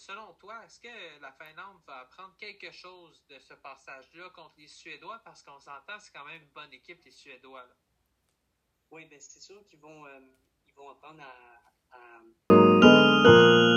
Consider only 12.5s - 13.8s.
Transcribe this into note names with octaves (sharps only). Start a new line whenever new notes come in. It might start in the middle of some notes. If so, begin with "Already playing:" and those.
Already playing: G#2 F#3 A#3 D#6 D#7
D3 G#3 B3 F6 F7
A#2 F3 A#3 F#6 F#7